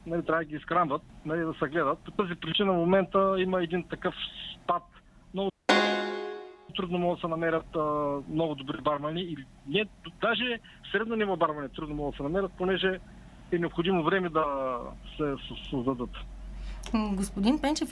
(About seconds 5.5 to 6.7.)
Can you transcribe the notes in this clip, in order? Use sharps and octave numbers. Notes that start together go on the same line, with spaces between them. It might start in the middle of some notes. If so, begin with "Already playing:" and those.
G#3 F4 F#4 G#4